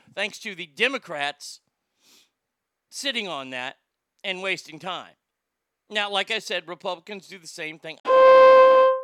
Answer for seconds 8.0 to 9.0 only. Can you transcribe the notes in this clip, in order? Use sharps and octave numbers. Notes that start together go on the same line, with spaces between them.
C5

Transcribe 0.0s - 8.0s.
thanks to the Democrats sitting on that and wasting time. Now, like I said, Republicans do the same thing.